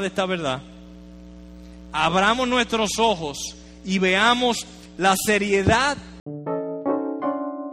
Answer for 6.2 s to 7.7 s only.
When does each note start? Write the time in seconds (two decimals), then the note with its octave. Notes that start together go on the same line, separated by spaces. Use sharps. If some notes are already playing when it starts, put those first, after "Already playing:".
6.26 D3
6.46 E3 C#4 A4 D#5
6.86 C#4 D#4 F#4 A4 C5
7.22 C#4 D4 E4 D5 F#5 C6